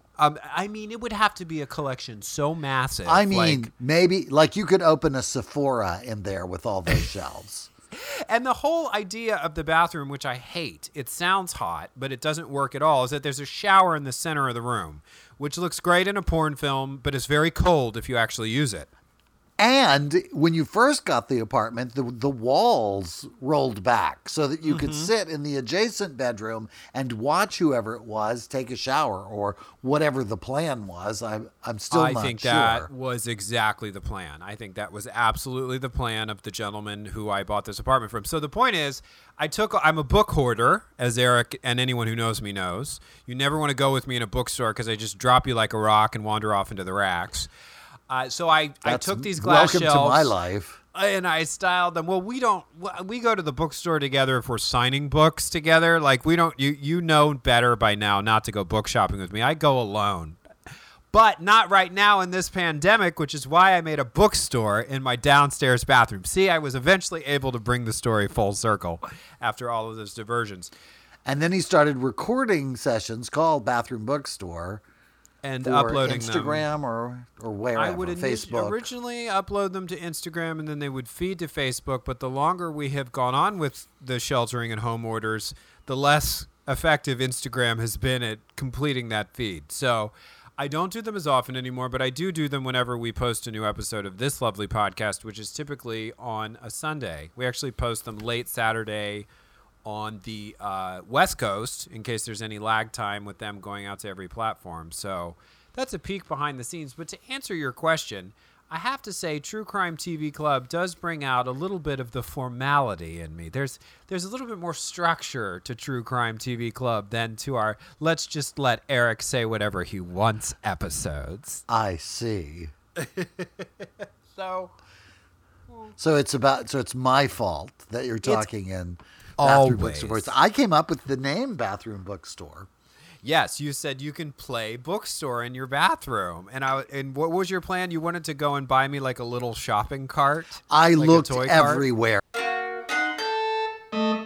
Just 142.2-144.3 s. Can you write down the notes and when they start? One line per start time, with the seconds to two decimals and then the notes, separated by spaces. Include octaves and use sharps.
142.34 A#3 F4 F#4
142.89 D#4 F#5 C6
143.18 A4 G6
143.92 A3 D#5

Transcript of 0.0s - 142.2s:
Um, I mean, it would have to be a collection so massive. I mean, like, maybe like you could open a Sephora in there with all those shelves. And the whole idea of the bathroom, which I hate, it sounds hot, but it doesn't work at all, is that there's a shower in the center of the room, which looks great in a porn film, but is very cold if you actually use it. And when you first got the apartment, the, the walls rolled back so that you mm-hmm. could sit in the adjacent bedroom and watch whoever it was take a shower or whatever the plan was. I'm, I'm still I not think that was exactly the plan. I think that was absolutely the plan of the gentleman who I bought this apartment from. So the point is, I took, I'm a book hoarder, as Eric and anyone who knows me knows. You never want to go with me in a bookstore because I just drop you like a rock and wander off into the racks. Uh, so I, I took these glass welcome shelves. to my life. And I styled them. Well, we don't. We go to the bookstore together if we're signing books together. Like we don't. You you know better by now not to go book shopping with me. I go alone, but not right now in this pandemic, which is why I made a bookstore in my downstairs bathroom. See, I was eventually able to bring the story full circle after all of those diversions. And then he started recording sessions called Bathroom Bookstore and uploading Instagram them. or or wherever. I would Facebook. originally upload them to Instagram and then they would feed to Facebook. But the longer we have gone on with the sheltering and home orders, the less effective Instagram has been at completing that feed. So. I don't do them as often anymore, but I do do them whenever we post a new episode of this lovely podcast, which is typically on a Sunday. We actually post them late Saturday, on the uh, West Coast in case there's any lag time with them going out to every platform. So that's a peek behind the scenes. But to answer your question, I have to say True Crime TV Club does bring out a little bit of the formality in me. There's there's a little bit more structure to True Crime TV Club than to our let's just let Eric say whatever he wants episodes. I see. so so it's about so it's my fault that you're talking in bathroom bookstore. I came up with the name bathroom bookstore. Yes, you said you can play bookstore in your bathroom, and I and what was your plan? You wanted to go and buy me like a little shopping cart. I like looked everywhere